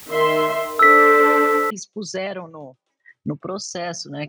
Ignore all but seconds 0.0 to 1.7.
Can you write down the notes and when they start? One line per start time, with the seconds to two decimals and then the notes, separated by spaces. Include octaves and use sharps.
0.10 D#3 E5 C6
0.79 D4 A4 C5 E6 B6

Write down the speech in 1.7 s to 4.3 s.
Eles puseram no no processo, né?